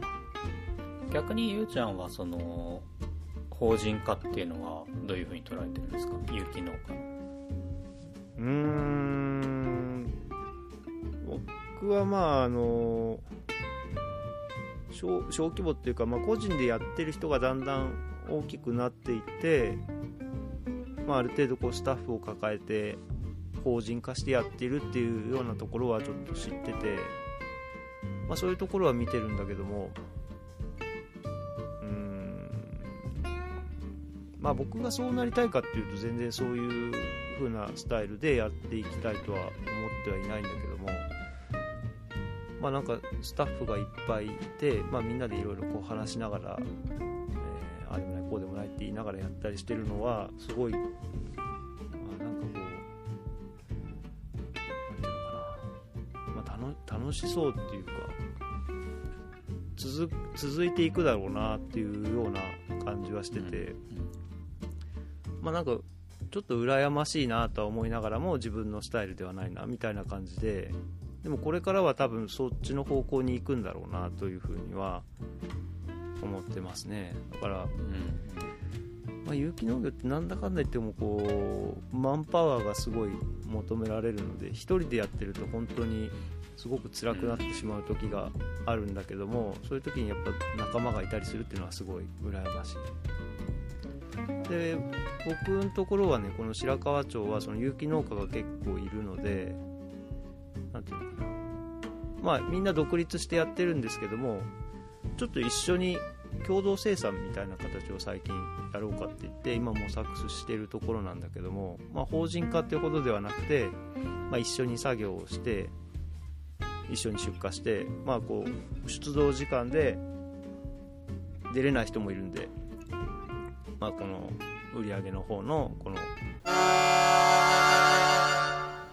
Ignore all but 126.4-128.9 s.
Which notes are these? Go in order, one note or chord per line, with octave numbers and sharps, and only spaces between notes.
D3 F#3 F5